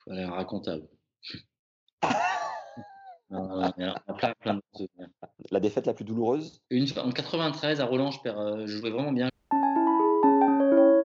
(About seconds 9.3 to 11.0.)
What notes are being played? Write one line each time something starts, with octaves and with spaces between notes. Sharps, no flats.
C#4 A5
G#5
E4 A5
B5
G#4
C#4 A5
G5
C#4
C#5
E4
C#5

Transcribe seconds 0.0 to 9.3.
Elle est racontable. euh, plein, plein de la défaite la plus douloureuse? Une, En 93, à Roland, je, perds, euh, je jouais vraiment bien.